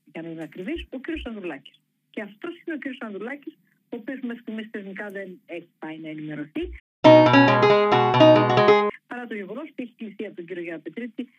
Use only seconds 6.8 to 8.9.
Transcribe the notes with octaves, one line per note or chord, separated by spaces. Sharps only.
B2 D#4
B2
C#4
G#3
G#4
G#3
B2 F#4
B2
D#4
G#3
F#4
G#3
G#4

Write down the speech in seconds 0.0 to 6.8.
για να είμαι ακριβής, ο κ. Ανδρουλάκης. Και αυτός είναι ο κ. Ανδρουλάκης, ο οποίος μέχρι στιγμής θεσμικά δεν έχει πάει να ενημερωθεί,